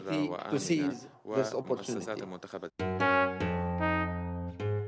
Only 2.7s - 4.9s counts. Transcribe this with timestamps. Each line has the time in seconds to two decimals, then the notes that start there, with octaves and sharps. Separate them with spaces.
2.79 F#2
3.00 F#2 C#4
3.40 F2
3.80 D#4
4.60 G#2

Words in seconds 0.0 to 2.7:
to, seize this opportunity.